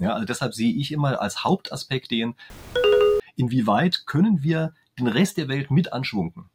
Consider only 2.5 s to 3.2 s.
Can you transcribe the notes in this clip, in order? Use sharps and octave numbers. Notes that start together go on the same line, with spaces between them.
B4
G#4
B4
G#4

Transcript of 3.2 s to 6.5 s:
inwieweit können wir den Rest der Welt mit anschwunken.